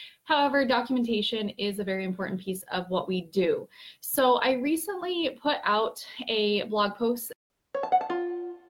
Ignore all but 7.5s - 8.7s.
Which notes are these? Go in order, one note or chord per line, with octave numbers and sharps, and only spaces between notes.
C#5
A5
F#5
A5
F4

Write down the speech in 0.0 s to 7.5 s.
However, documentation is a very important piece of what we do. So I recently put out a blog post